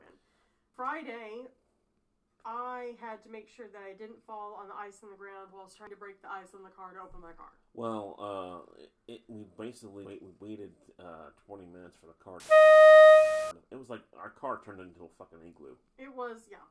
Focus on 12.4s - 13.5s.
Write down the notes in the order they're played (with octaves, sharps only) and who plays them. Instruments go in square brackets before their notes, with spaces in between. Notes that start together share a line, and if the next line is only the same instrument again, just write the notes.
[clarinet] D#5